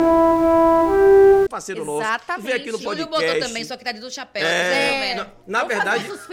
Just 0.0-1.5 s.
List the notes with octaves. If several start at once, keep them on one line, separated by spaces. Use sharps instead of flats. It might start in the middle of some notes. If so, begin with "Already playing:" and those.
Already playing: E4
E4
G4